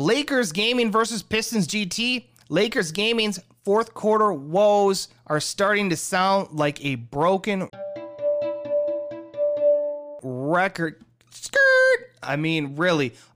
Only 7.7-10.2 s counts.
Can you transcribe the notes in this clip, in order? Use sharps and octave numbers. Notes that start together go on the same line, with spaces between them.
G3
E4
D4
E4
D4
E4
E4
D4
D4